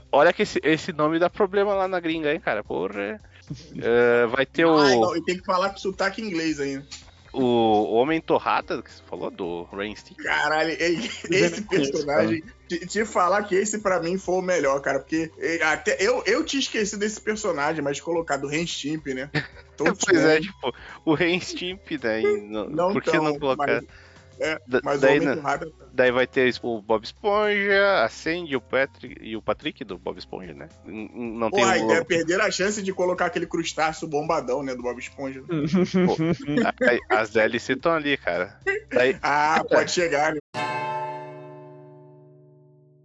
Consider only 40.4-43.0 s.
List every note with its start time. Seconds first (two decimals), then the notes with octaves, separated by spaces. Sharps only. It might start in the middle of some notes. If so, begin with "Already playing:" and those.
40.54 B2 D3 A4 C5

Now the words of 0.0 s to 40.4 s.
Olha que esse, esse nome dá problema lá na gringa, hein, cara? Porra. É, vai ter Ah, o, igual, e tem que falar com sotaque inglês ainda. O Homem Torrada, que você falou, do Rain Stick. Caralho, esse personagem. Te, te falar que esse pra mim foi o melhor, cara. Porque eh, até eu, eu tinha esquecido desse personagem, mas colocado o Ren Stimp, né? Pois é, tipo, o Rain Stimp, daí. Não, Não por que tão, não colocar? mas- É, mas o daí, né, Torrada. daí vai ter o Bob Esponja, a Sandy o Patrick, e o Patrick do Bob Esponja, né? Não tem Porra, o. ideia perder a chance de colocar aquele crustáceo bombadão, né? Do Bob Esponja. Aí, As DLC estão ali, cara. Daí Ah, pode chegar, né?